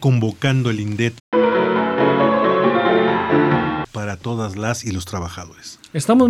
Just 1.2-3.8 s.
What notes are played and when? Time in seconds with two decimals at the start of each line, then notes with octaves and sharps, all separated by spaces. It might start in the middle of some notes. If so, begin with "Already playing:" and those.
1.33 A2 B4
1.43 A#4
1.52 F#3 A3 B4
1.76 F#2
1.98 C#3 F#3 A3
2.20 A2 C#5
2.33 C5
2.42 F#3 A3 C#5
2.64 A#2 G4
2.75 F4
2.85 F#3 A3 F4
3.07 F2
3.29 D3 F3 A3
3.51 D#2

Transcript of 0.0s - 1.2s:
convocando el INDET